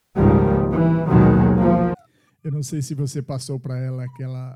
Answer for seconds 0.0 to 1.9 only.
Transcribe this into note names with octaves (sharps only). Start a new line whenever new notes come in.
G#1 C#2 A#2 D#3 F3 G3
E3
A#1 D#2 B2 D#3 F#3 G#3
F3 A#3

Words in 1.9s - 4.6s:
Eu não sei se você passou para ela aquela,